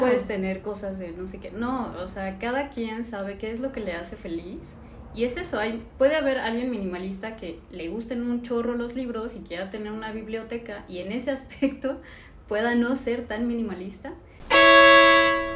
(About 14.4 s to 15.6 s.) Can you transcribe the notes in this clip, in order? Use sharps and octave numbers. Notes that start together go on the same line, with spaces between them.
E4 C#5